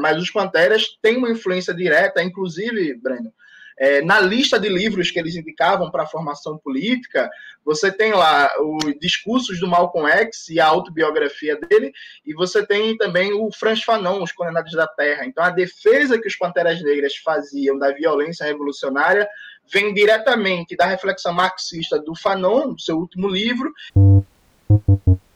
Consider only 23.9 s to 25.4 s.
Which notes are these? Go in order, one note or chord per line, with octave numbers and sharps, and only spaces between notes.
G2
G#2
G2
F#2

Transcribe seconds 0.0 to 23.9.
Mas os Panteras têm uma influência direta, inclusive, Breno, é, na lista de livros que eles indicavam para a formação política, você tem lá os discursos do Malcolm X e a autobiografia dele, e você tem também o Franz Fanon, Os Condenados da Terra. Então, a defesa que os Panteras Negras faziam da violência revolucionária vem diretamente da reflexão marxista do Fanon, seu último livro,